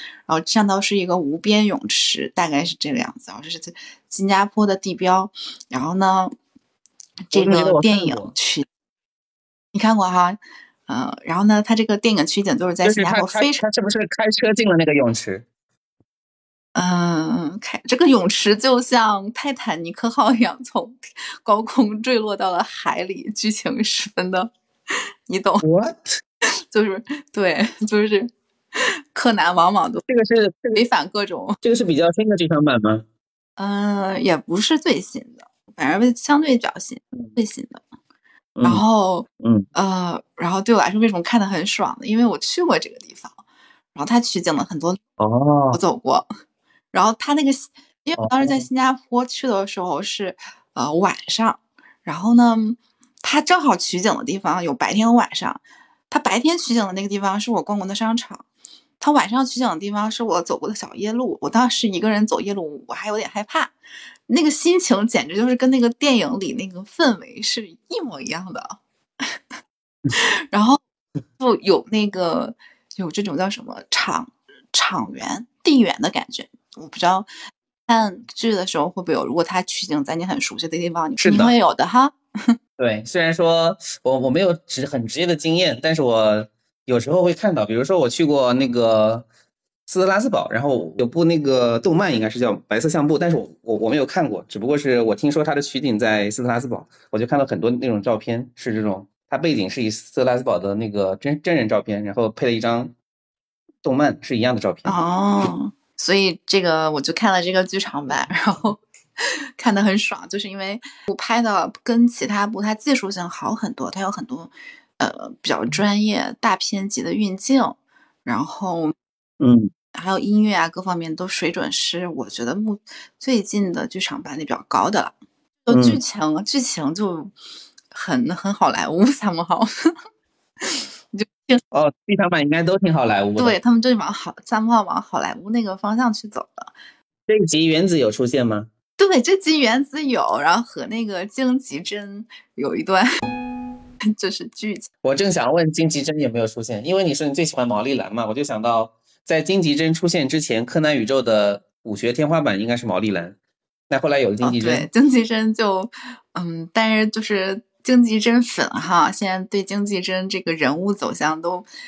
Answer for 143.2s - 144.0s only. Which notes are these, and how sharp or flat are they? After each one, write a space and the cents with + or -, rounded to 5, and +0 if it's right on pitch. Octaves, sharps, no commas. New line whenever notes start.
B3 +15 G#5 +0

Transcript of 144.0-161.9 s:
就是剧情。我正想问荆棘针有没有出现，因为你说你最喜欢毛利兰嘛，我就想到在荆棘针出现之前，柯南宇宙的武学天花板应该是毛利兰。那后来有了荆棘针，对，荆棘针就嗯，但是就是荆棘针粉哈，现在对荆棘针这个人物走向都。